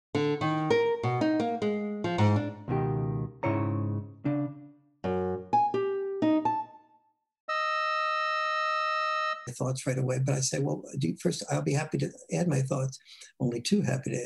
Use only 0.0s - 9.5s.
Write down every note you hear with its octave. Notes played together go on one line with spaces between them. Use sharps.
D3
D#3
A#4
B2
D#4
A#3
G#3
F3
G#2
D4
C#2 B2 D#3 G4
G#2 C#3 E4 C#5 A#5
C#3 D4
F#2
G#5
G4
D#4
A5
D#5 E6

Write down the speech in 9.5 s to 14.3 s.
thoughts right away, but I say, well, first I'll be happy to add my thoughts. Only too happy to